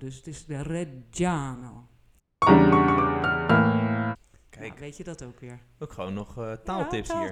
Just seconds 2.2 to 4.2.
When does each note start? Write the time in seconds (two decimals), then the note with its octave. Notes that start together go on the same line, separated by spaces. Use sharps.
2.42 C#6
2.47 E2 C#3 G3 D4 A#5
2.72 C#6
2.88 C#6
2.98 D6
3.24 F6
3.49 A2 E3 A#3 F6